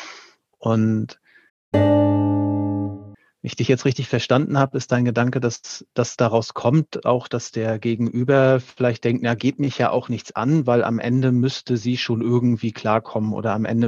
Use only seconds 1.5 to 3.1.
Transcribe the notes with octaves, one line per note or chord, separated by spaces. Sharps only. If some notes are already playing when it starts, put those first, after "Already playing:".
G#2 D4 D5 D#5